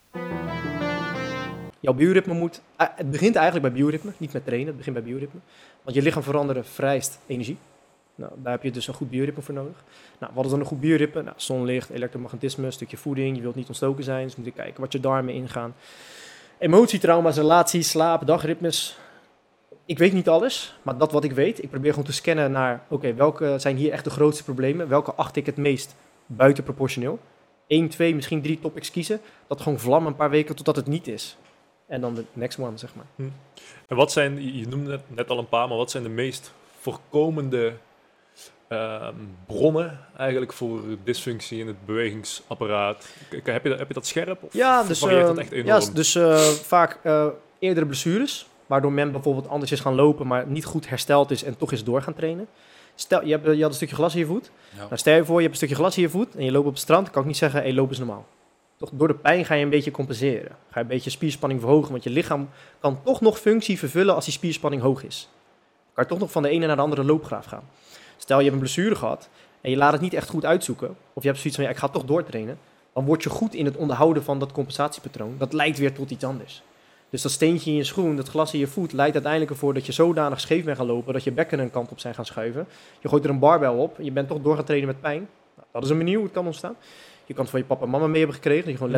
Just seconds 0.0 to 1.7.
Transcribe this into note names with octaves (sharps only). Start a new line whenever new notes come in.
F3 B3
E2
E1 E4
D3
F3 D4
E2
E1 C4
D3
F3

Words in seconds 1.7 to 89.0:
Jouw bioritme moet... eh, Het begint eigenlijk bij bioritme, niet met trainen. Het begint bij bioritme. Want je lichaam veranderen vereist energie. Nou, daar heb je dus een goed bioritme voor nodig. Nou, wat is dan een goed bioritme? Nou, zonlicht, elektromagnetisme, een stukje voeding. Je wilt niet ontstoken zijn, dus moet je kijken wat je darmen ingaan. Emotie, trauma's, relaties, slaap, dagritmes. Ik weet niet alles, maar dat wat ik weet, ik probeer gewoon te scannen naar, oké, welke zijn hier echt de grootste problemen? Welke acht ik het meest buitenproportioneel? Eén, twee, misschien drie topics kiezen. Dat gewoon vlammen een paar weken totdat het niet is. En dan de next one, zeg maar. En wat zijn, je noemde net al een paar, maar wat zijn de meest voorkomende ehm, bronnen eigenlijk voor dysfunctie in het bewegingsapparaat? K- Heb je, dat- heb je dat scherp? Of Ja, dus, varieert dat eh, echt ja, enorm? dus eh, vaak eh, eerdere blessures, waardoor men bijvoorbeeld anders is gaan lopen, maar niet goed hersteld is en toch is door gaan trainen. Stel, je, hebt, je had een stukje glas in je voet. Ja. Nou, stel je voor, je hebt een stukje glas in je voet en je loopt op het strand. kan ik niet zeggen, hey, loop is normaal. Toch, door de pijn ga je een beetje compenseren. Ga je een beetje spierspanning verhogen, want je lichaam kan toch nog functie vervullen als die spierspanning hoog is. Kan je toch nog van de ene naar de andere loopgraaf gaan. Stel, je hebt een blessure gehad en je laat het niet echt goed uitzoeken. Of je hebt zoiets van, ja, ik ga toch doortrainen. Dan word je goed in het onderhouden van dat compensatiepatroon. Dat leidt weer tot iets anders. Dus dat steentje in je schoen, dat glas in je voet, leidt uiteindelijk ervoor dat je zodanig scheef bent gaan lopen dat je bekken een kant op zijn gaan schuiven. Je gooit er een barbel op je bent toch door gaan trainen met pijn. Nou, dat is een manier hoe het kan ontstaan. Je kan het van je papa en mama mee hebben gekregen, dat je gewoon Mhm.